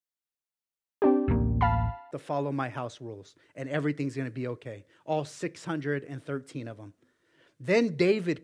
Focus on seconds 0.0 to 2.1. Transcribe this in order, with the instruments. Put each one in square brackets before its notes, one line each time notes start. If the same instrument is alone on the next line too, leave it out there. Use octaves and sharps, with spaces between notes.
[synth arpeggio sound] C4 D4 G4
[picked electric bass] D1 A1 A#3
[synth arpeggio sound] F5 A5 B5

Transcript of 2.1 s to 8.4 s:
to follow my house rules, and everything's going to be okay. All 613 of them. Then David